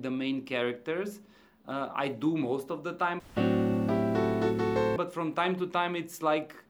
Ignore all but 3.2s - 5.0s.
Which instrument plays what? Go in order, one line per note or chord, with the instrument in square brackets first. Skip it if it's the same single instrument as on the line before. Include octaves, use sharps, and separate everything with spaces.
[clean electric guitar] A2 F#3 C4 [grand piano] D4 F#4
[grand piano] E4 G4
F#4 A4
F#4 A4
F#4 A4
A4 C5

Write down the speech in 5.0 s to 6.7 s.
but from time to time it's like